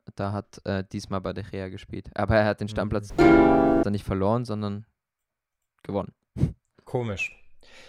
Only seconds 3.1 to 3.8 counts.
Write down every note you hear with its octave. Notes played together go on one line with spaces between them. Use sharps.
C#3 E3 G3 A#3 F4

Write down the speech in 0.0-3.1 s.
Da hat äh, diesmal bei De Gea gespielt. Aber er hat den Stammplatz mhm.